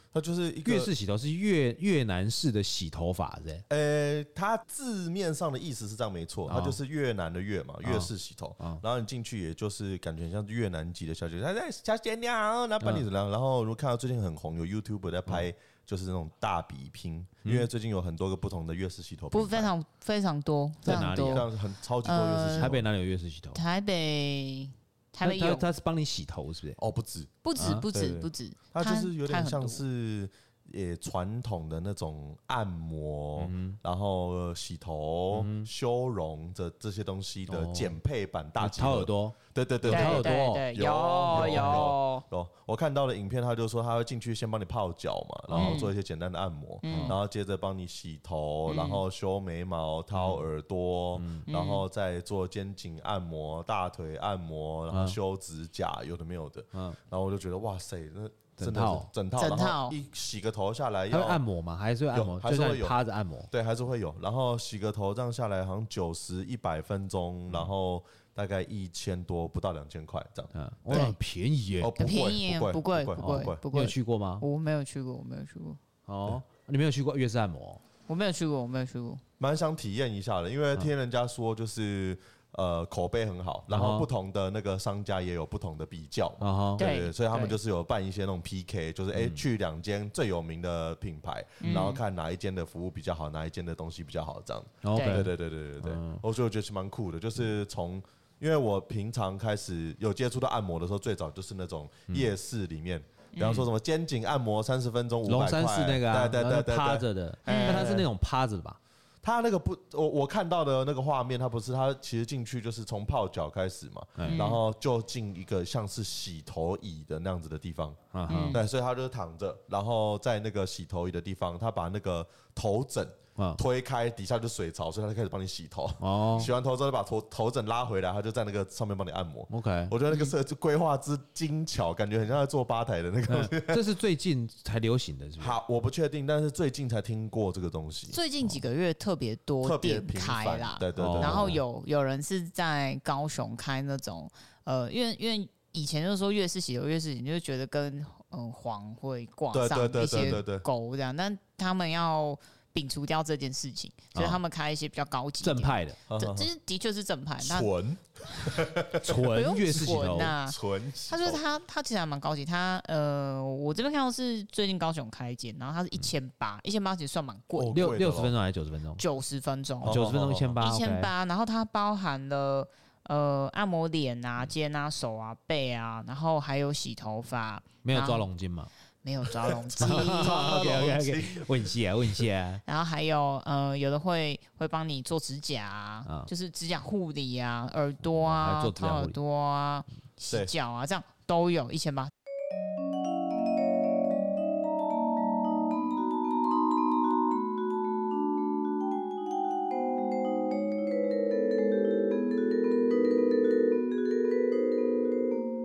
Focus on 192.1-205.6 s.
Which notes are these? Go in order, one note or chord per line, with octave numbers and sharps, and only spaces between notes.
C#5
D5
F#3 D#5
C#4
F#5
E4 F5
A#3 D#5
E5
D#5
F#3 C#5
C#4 D5
D5
G3 D#5
D#4 E5
G3 A#5
A5
A#3 A#5
G3
D#4
B3 B5
A#5
F#4
A5
B3
A#5
C6
D#4 B5
B5
B3
A#5
F#4
A#5
A3 B5
F#4
A5
A3
D4
A3
F#4
G5
G#3 G#5
G#5
D#4
F#5
G5
F#4
F#5
B3 C5
G#3
C5
D#4
G#3 C#5
C#5
E4
C5
B4
G#3
A#4
B3 A4
A4
G#3
G4
E4
G4
B3 G#4
A4
F#4
A#4
B3
A#4
D#4 B4
A#4
B4
B3
A4
F#4
A#4
B3
G#4
F#4
A4
A#4
B3
B4
D#4 C5
A#4
B3
F#4
C5
A#3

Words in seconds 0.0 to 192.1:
它就是一个越式洗头，是越越南式的洗头法，是吧？呃，它字面上的意思是这样没错，它就是越南的越嘛，越式洗头。然后你进去，也就是感觉像越南籍的小姐，她在小姐你好，那帮你怎样？然后如果看到最近很红，有 YouTuber 在拍。就是那种大比拼，因为最近有很多个不同的月式洗头，不非常非常多，在哪里？很超级多月式洗头。台北哪里有越式洗头？台北台北有，他是帮你洗头是不是？哦，不止，不止，不止，不止，他就是有点像是。也传统的那种按摩，然后洗头、修容的这些东西的减配版，大掏耳朵，对对对，掏耳朵？有有有。我看到的影片，他就说他会进去先帮你泡脚嘛，然后做一些简单的按摩，然后接着帮你洗头，然后修眉毛、掏耳朵，然后再做肩颈按摩、大腿按摩，然后修指甲，有的没有的。嗯。然后我就觉得哇塞，那。整套整套，整套一洗个头下来要按摩吗？还是会按摩？还是会有趴着按摩？对，还是会有。然后洗个头这样下来，好像九十一百分钟，然后大概一千多，不到两千块这样。嗯，哇，很便宜耶！很便宜，不贵，不贵，不贵，不贵。你有去过吗？我没有去过，我没有去过。哦，你没有去过越式按摩？我没有去过，我没有去过。蛮想体验一下的，因为听人家说就是。呃，口碑很好，然后不同的那个商家也有不同的比较，对对，所以他们就是有办一些那种 PK，就是哎，去两间最有名的品牌，然后看哪一间的服务比较好，哪一间的东西比较好，这样。对对对对对对。对，我觉得我觉得是蛮酷的，就是从因为我平常开始有接触到按摩的时候，最早就是那种夜市里面，比方说什么肩颈按摩三十分钟五百块，龙山寺那个，对对对对，趴着的，那它是那种趴着的吧？他那个不，我我看到的那个画面，他不是他其实进去就是从泡脚开始嘛，然后就进一个像是洗头椅的那样子的地方，对，所以他就是躺着，然后在那个洗头椅的地方，他把那个头枕。推开底下就水槽，所以他就开始帮你洗头。哦， 洗完头之后就把头头枕拉回来，他就在那个上面帮你按摩。OK，我觉得那个设计规划之精巧，感觉很像在做吧台的那个。这是最近才流行的，是不是？好，我不确定，但是最近才听过这个东西。最近几个月特别多特别开啦，对对对。然后有有人是在高雄开那种，呃，因为因为以前就是说越是洗头，越式你就觉得跟嗯黄会挂上一些钩这样，但他们要。摒除掉这件事情，所以他们开一些比较高级正派的，这其实的确是正派。纯纯 越式洗头啊，纯。他就是他，他其实还蛮高级。他呃，我这边看到是最近高雄开一间，然后他是一千八，一千八其实算蛮贵。六六十分钟还是九十分钟？九十分钟，九十分钟一千八，一千八。然后它包含了呃按摩脸啊、肩啊、手啊、背啊，然后还有洗头发。没有抓龙筋吗？没有抓龙机，OK OK OK，问一下问一下。然后还有呃，有的会会帮你做指甲，就是指甲护理啊，耳朵啊，掏耳朵啊，洗脚啊，这样都有一千八。